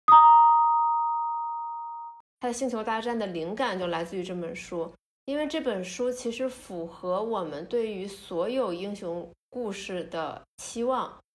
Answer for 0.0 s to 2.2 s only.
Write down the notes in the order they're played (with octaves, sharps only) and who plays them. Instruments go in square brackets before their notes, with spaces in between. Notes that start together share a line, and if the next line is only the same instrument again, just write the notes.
[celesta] A#5 D#6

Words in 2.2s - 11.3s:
他的星球大战的灵感就来自于这本书。因为这本书其实符合我们对于所有英雄故事的期望